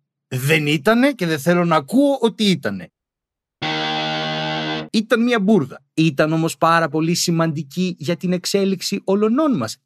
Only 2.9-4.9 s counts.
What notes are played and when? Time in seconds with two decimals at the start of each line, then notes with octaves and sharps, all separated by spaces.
3.62 D#2 D#3